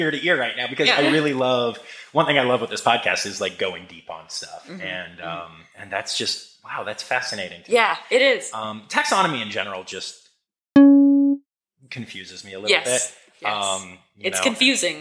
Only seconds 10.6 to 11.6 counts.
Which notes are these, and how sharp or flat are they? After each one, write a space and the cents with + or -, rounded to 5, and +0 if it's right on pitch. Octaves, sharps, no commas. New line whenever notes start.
C#4 +15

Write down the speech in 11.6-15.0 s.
confuses me a little Yes. bit. Yes. Um, it's know, confusing.